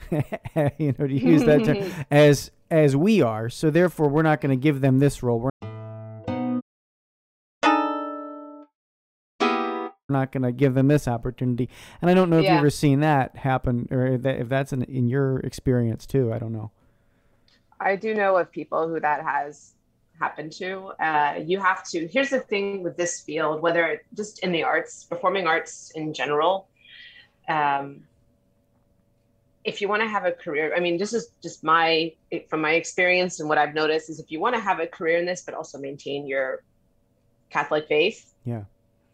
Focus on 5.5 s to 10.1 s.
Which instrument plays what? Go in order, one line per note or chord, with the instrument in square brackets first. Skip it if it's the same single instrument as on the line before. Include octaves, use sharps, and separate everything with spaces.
[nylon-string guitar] A2
B2 B3 D#4 C5 F#5
[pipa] D4 D#4 G#4 A4
[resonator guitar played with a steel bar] A#3 B3 E4 G4 G#4 G5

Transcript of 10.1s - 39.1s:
not going to give them this opportunity. And I don't know if yeah. you've ever seen that happen, or if, that, if that's in, in your experience too. I don't know. I do know of people who that has happened to. Uh, you have to. Here's the thing with this field, whether just in the arts, performing arts in general. Um, if you want to have a career, I mean, this is just my, from my experience and what I've noticed is if you want to have a career in this, but also maintain your Catholic faith. Yeah.